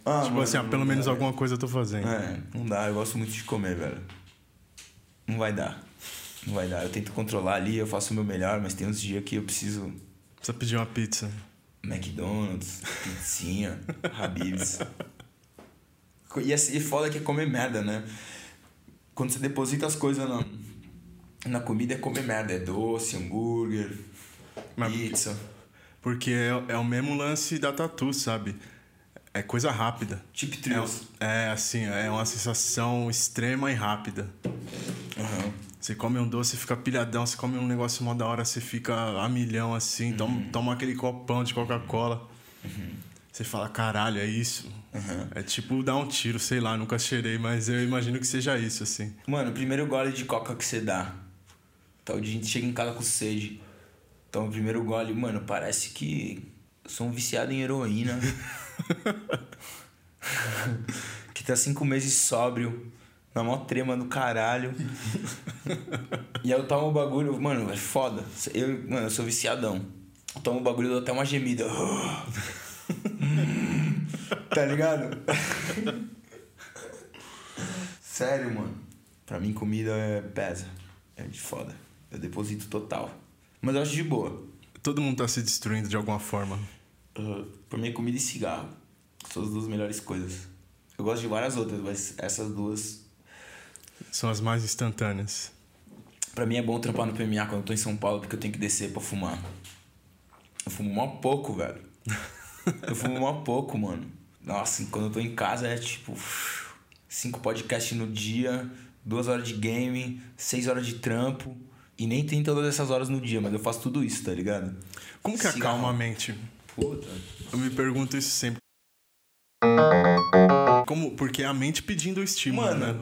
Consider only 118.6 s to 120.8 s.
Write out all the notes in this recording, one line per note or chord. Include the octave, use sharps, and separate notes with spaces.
A#2
D#3
F2
F2
C#6
F#2
C#3
B2